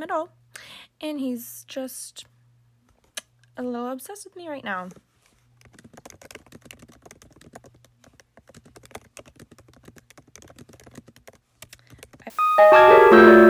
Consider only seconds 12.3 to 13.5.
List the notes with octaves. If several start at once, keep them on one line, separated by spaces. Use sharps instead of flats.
D#6
D#5 G#5
F#4 A5 D6 F6 G#6
G4 G#4 A#4 C#5
A3 F4 F#4 C#5 E6 G6
F4 D5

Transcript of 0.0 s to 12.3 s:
at all. And he's just a little obsessed with me right now. I